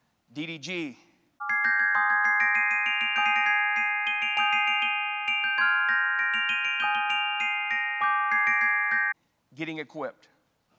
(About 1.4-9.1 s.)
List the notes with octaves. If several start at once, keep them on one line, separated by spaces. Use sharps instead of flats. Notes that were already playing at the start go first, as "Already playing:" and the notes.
Already playing: G#5 D6 F6
G#6 C7
G6 A#6
G#6
G#5 C6 D#6 G6
G#6
G#6 C7
A#6 D7
C7 D#7
C7 D#7
D7 F7
D7 F7
G#5 D#6 G6 D7 F7
C7 D#7
A#6 D7
G#6 C7
C7 D#7
D#7 G7
D7 F7
G#5 D#6 G6 D7 F7
C7 D#7
D7 F7
D#7 G7
D7 F7
G6
C6 F6 G#6
G6 A#6
A#6 D7
D7 F7
D#7 G7
D7 F7
G#5 D#6 G6 D#7 G7
D#7 G7
D7 F7
C7 D#7
A#6 D7
G#5 D6 G6
G#6 C7
A#6 D7
G#6 C7
G6 A#6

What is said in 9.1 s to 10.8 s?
Getting Equipped.